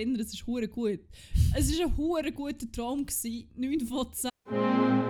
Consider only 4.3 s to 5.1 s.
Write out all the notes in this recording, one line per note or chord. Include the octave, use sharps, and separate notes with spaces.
A#2 G#3 C4